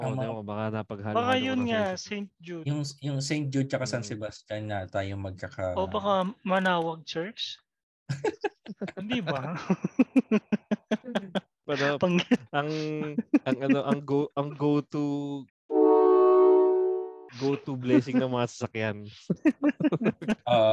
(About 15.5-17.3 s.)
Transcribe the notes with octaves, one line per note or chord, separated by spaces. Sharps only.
D#4 F#4 A4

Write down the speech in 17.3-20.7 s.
go to blessing ng mga sasakyan. Oo,